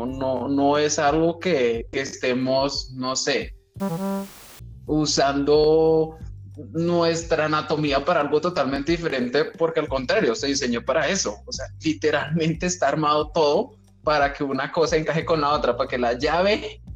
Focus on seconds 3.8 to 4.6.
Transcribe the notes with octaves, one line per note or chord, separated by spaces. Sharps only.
G3
E3
G3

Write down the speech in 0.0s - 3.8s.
no, no es algo que, que estemos, no sé,